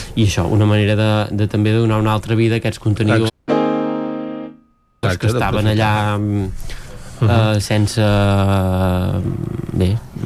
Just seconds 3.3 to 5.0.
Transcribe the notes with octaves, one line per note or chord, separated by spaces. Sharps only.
D#3 A#3 C4 D#4 G#4